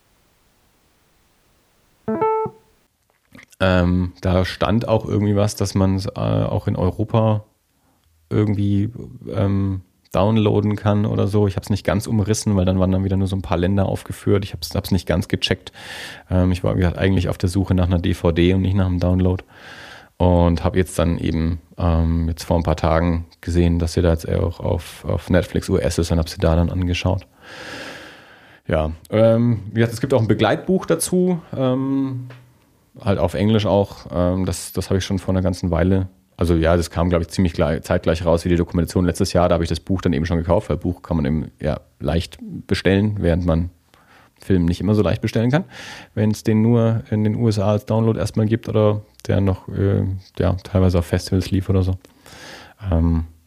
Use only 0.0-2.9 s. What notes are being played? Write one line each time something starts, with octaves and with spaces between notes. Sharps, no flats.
A3
E4
A4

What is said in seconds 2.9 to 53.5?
Ähm, da stand auch irgendwie was, dass man es äh, auch in Europa irgendwie ähm, downloaden kann oder so. Ich habe es nicht ganz umrissen, weil dann waren dann wieder nur so ein paar Länder aufgeführt. Ich habe es nicht ganz gecheckt. Ähm, ich war gesagt, eigentlich auf der Suche nach einer DVD und nicht nach einem Download. Und habe jetzt dann eben ähm, jetzt vor ein paar Tagen gesehen, dass sie da jetzt auch auf, auf Netflix US ist und habe sie da dann angeschaut. Ja, ähm, wie gesagt, es gibt auch ein Begleitbuch dazu, ähm, halt auf Englisch auch. Ähm, das das habe ich schon vor einer ganzen Weile also ja, das kam, glaube ich, ziemlich gleich, zeitgleich raus wie die Dokumentation letztes Jahr. Da habe ich das Buch dann eben schon gekauft, weil Buch kann man eben ja leicht bestellen, während man Film nicht immer so leicht bestellen kann. Wenn es den nur in den USA als Download erstmal gibt oder der noch äh, ja, teilweise auf Festivals lief oder so. Ähm,